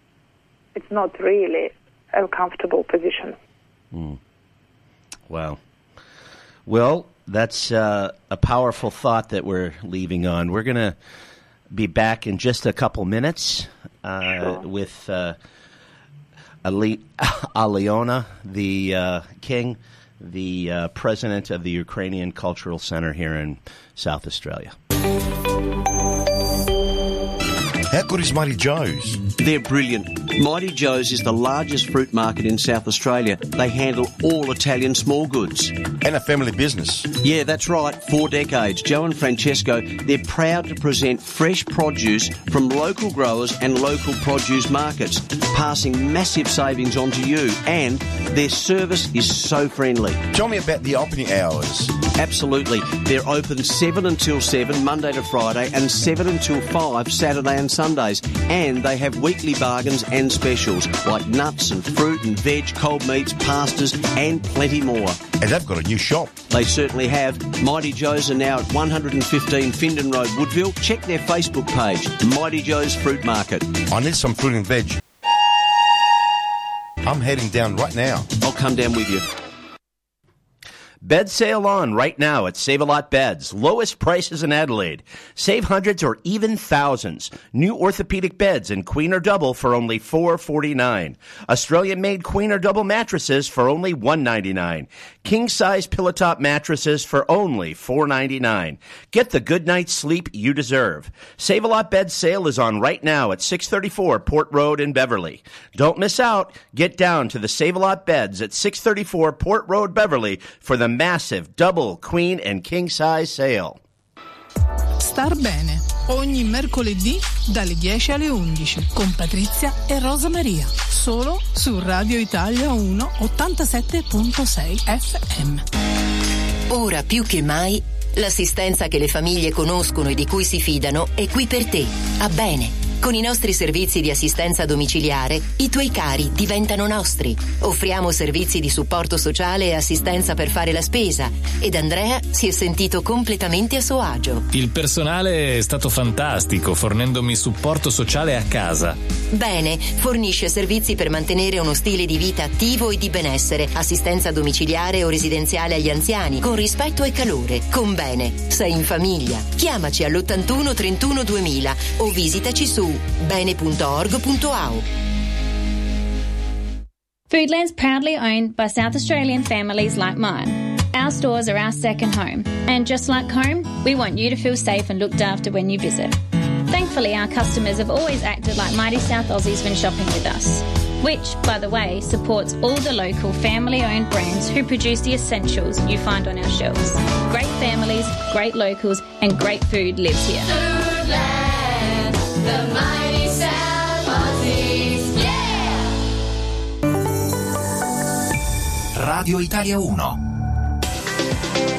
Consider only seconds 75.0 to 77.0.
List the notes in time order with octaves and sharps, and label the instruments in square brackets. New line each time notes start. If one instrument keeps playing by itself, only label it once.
[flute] G#5 [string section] A#5